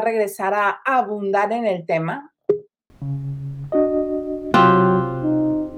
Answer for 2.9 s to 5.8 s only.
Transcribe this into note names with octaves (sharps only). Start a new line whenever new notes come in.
C#3
D4 F#4 D#5
C3 F#3 C4 F4 G4 F#6
D#4